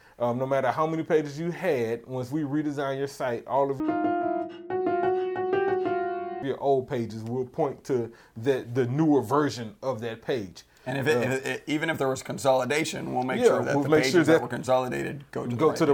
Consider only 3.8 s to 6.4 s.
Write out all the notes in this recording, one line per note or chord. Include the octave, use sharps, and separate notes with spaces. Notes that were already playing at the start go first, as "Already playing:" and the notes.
Already playing: D#4
F4
F4
E4
F#4
F4
F#4
F#4
G4
F#4
F4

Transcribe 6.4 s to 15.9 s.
your old pages will point to the, the newer version of that page. And if it, if it- even if there was consolidation, we'll make Yeah, sure that we'll the pages sure that, that- were consolidated go to go the right to the